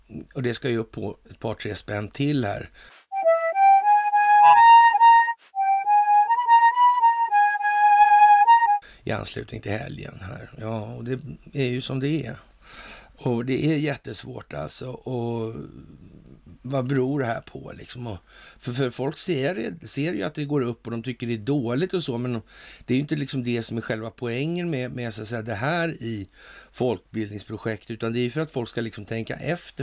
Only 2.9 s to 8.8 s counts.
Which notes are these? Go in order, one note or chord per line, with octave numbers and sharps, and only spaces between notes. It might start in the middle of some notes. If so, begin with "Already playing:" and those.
G5
E5
G5
G#5
G#5
B5
A#5
G#5
A#5
G5
G#5
A#5
B5
A#5
B5
A#5
G#5
G#5
A#5
G#5